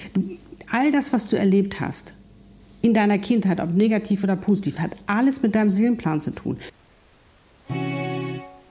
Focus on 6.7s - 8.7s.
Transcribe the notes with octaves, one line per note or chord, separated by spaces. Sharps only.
C3 E3 C#4 F#4